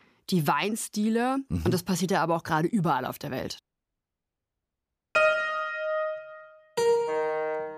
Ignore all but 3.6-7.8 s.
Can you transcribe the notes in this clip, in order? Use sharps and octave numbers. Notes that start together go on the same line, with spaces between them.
D#5 F6 D#7
A#4
D#3